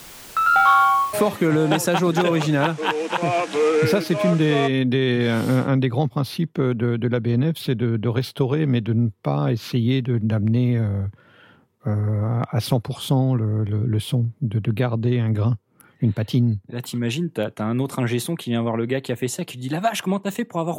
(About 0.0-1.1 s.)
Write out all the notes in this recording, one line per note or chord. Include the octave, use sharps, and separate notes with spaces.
E6
F6
G5
C#6